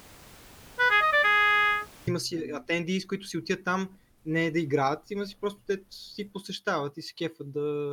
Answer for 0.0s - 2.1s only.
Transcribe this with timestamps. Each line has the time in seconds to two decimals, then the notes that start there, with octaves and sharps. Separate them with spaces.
0.79 B4
0.90 G#4
1.01 D#5
1.12 D5
1.24 G#4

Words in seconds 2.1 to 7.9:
има си атенди, с които си отидат там не е да играят, има си просто те си посещават и се кефат да,